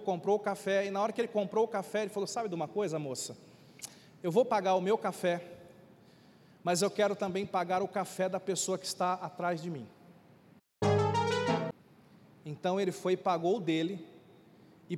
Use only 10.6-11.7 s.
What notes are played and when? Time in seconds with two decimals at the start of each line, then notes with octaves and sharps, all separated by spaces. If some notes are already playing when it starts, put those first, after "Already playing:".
10.82 G#2 D#3 G3 G#4
10.98 A4
11.14 A#4
11.27 A#4
11.31 B4
11.46 C3 E3 A3 A#4